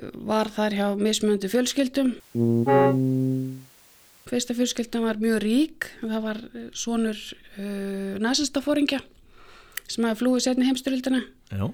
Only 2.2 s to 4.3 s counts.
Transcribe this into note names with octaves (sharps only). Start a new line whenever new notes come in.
A#2
C3 F#3 C#4 G#4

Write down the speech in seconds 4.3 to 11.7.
Fyrsta fjölskyldum var mjög rík. Það var svonur e, næsistafóringja sem hafði flúið setni heimstyrildina